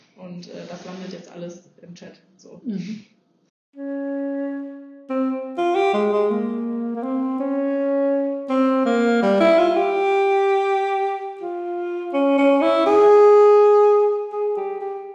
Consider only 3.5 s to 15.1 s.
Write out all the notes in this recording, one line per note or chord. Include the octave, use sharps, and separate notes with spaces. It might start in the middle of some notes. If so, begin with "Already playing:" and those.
C#4
C4
F4
G4
G#3
G#3
A#3
A#3
C4
C#4
C4
A#3
G3
E4
F4
G4
F4
C#4
C#4
E4
G#4
G#4
G4
G4